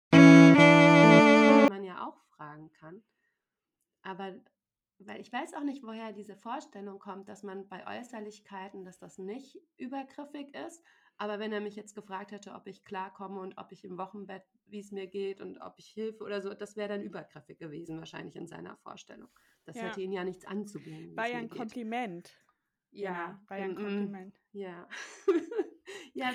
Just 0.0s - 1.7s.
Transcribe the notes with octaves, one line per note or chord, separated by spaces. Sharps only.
E3 C#4
E3 D4
A3
C#4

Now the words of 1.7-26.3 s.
man ja auch fragen kann. Aber weil ich weiß auch nicht, woher diese Vorstellung kommt, dass man bei Äußerlichkeiten, dass das nicht übergriffig ist. Aber wenn er mich jetzt gefragt hätte, ob ich klarkomme und ob ich im Wochenbett, wie es mir geht und ob ich Hilfe oder so, das wäre dann übergriffig gewesen, wahrscheinlich in seiner Vorstellung. Das Ja. hätte ihn ja nichts anzugehen. wie War ja ein. Kompliment. Ja, Genau, war ja ein Kompliment. Ja. ja,